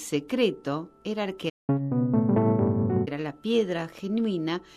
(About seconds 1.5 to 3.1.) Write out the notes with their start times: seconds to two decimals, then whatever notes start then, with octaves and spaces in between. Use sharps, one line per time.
1.69 C#3 C#4
1.91 B2 B3
2.13 A2 A3
2.29 G3
2.36 A2 A3
2.59 G2 G3
2.89 F#3 F#4